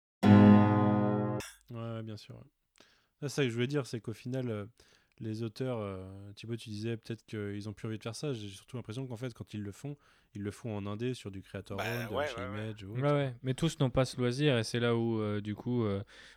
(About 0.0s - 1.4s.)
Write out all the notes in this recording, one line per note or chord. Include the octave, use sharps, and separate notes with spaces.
G#2 B2 G#3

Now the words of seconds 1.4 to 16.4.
Ouais, bien sûr. ouais. Là, ça que je voulais dire, c'est qu'au final, les auteurs, euh, Thibaut, tu disais peut-être qu'ils ont plus envie de faire ça. J'ai surtout l'impression qu'en fait, quand ils le font, ils le font en indé sur du Creator Bah, Owned, ouais, chez ouais, ou autre. Ouais, ouais. Mais tous n'ont pas ce loisir et c'est là où, euh, du coup, euh,